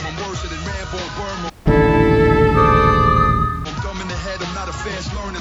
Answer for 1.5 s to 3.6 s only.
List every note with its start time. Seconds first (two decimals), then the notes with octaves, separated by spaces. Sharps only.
1.67 D#1 A1 D3 E4 A4
2.55 G#4 C5 D5 D#6